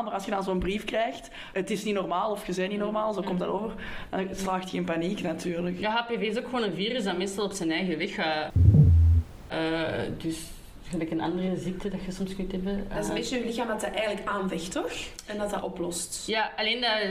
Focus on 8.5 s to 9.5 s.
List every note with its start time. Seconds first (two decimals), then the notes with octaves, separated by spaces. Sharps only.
8.56 E2
8.65 G2
8.74 D3
8.83 E2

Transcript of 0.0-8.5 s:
Maar als je dan zo'n brief krijgt, het is niet normaal of je bent niet normaal, zo komt dat over. Dan slaagt je in paniek natuurlijk. Ja, HPV is ook gewoon een virus dat meestal op zijn eigen weg gaat.